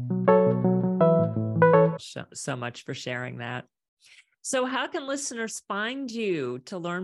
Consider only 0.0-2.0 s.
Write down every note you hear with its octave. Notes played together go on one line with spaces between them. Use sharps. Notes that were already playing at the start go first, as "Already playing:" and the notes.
Already playing: B2
F#3
F#3 A4 C#5
B2
F#3
F#3
E3 B4 E5
A2
A2
E3
B4
E3 A4 C#5